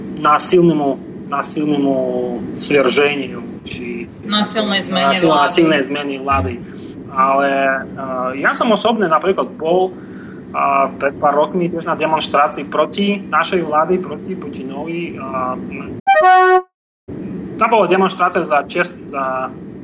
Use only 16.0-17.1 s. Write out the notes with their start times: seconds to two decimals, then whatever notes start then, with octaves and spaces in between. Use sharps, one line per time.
16.08 G5
16.15 D#5
16.23 F#4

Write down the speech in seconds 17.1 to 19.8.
tam bola demonstrácia za, čest, za